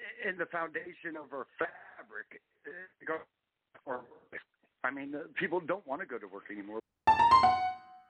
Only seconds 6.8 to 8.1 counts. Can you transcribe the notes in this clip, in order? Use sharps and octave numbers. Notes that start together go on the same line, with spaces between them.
A5
A#5
C6
F#5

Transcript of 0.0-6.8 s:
in the foundation of our fabric. Or, I mean, uh, people don't want to go to work anymore.